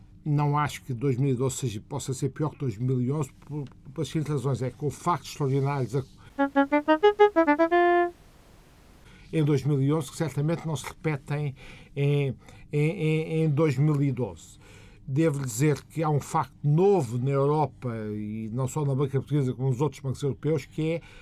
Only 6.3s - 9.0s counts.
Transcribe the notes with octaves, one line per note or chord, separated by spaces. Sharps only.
C#4
C#4
D4
D#4
G#4
G#4
E4
D4
E4
F4